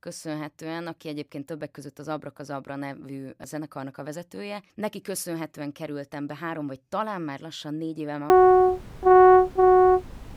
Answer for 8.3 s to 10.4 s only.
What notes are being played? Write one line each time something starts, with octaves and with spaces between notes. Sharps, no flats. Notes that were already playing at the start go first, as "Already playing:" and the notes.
Already playing: F#4
F#4
F#4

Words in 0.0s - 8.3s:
köszönhetően, aki egyébként többek között az Abrakazabra nevű zenekarnak a vezetője, neki köszönhetően kerültem be három, vagy talán már lassan négy éve, már